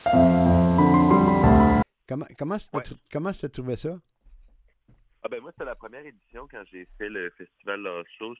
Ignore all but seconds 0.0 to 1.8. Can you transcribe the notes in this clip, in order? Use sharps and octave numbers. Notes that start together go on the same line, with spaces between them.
F5
F2 E5
F2
D3 B5
C6
G3 C6
B5
D2 A5
B5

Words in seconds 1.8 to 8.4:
Comment comment t'as trouvé ça? Ah ben moi, c'était la première édition quand j'ai fait le festival La Chose.